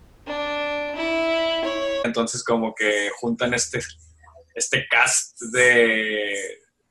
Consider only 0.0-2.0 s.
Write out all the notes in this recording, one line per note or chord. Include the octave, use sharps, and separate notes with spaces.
D4
E4
C#5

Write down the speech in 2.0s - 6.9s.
Entonces, como que juntan este. Este cast de.